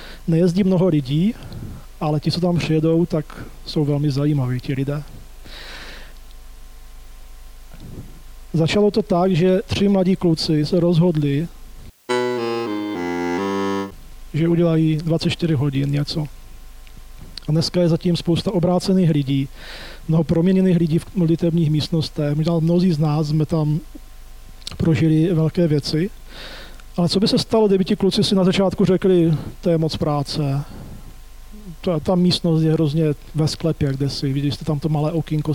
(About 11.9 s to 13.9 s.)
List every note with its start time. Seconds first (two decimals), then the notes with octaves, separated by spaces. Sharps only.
12.09 B2
12.38 A#2
12.67 G#2
12.95 F2
13.38 G2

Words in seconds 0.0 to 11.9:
nejezdí mnoho lidí, ale ti, co tam přijedou, tak jsou velmi zajímaví, ti lidé. Začalo to tak, že tři mladí kluci se rozhodli,